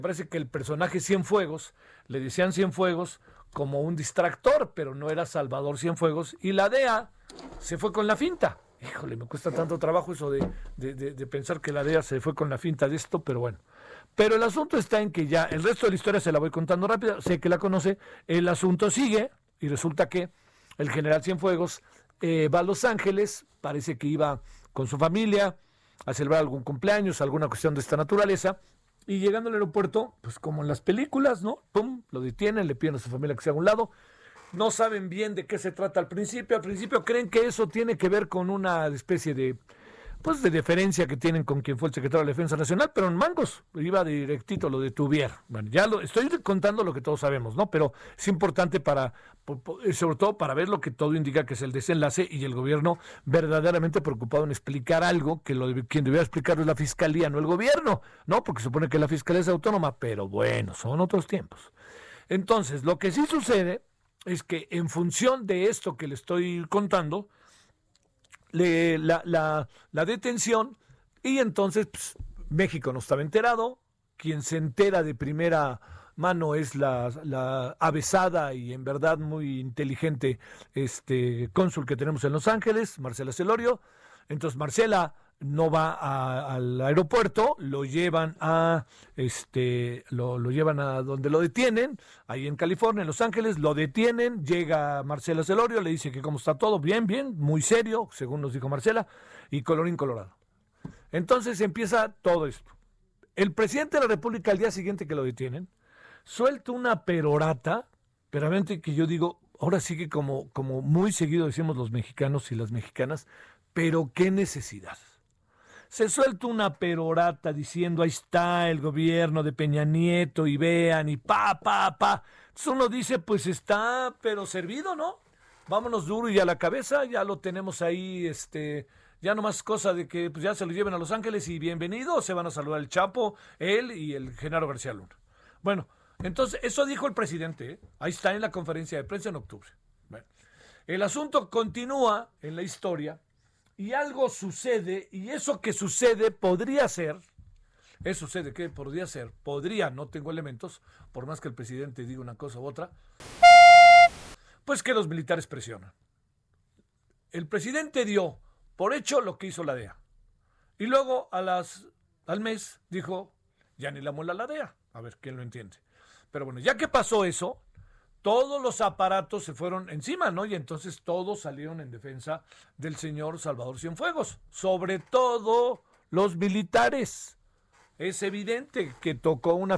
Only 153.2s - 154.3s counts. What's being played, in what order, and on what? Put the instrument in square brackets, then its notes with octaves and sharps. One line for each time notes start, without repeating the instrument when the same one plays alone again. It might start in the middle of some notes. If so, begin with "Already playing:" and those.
[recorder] F5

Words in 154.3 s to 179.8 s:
pues que los militares presionan. El presidente dio por hecho lo que hizo la DEA. Y luego a las, al mes dijo, ya ni la muela la DEA. A ver, ¿quién lo entiende? Pero bueno, ya que pasó eso, todos los aparatos se fueron encima, ¿no? Y entonces todos salieron en defensa del señor Salvador Cienfuegos, sobre todo los militares. Es evidente que tocó una